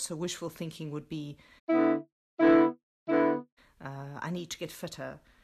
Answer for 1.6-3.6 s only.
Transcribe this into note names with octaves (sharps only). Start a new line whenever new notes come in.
D3 B3 E4
D3 B3 E4
D3 B3 E4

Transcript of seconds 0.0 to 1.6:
So wishful thinking would be